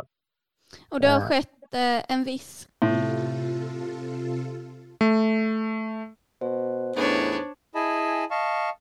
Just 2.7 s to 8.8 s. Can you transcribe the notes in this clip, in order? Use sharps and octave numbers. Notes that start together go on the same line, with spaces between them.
A2 C3 F4 A4
A3
B2 C5
E2 A2 B3 D4 D#4 C#5
E4 G#4 D#5 G#5 A5 B5
D#5 F5 A5 C#6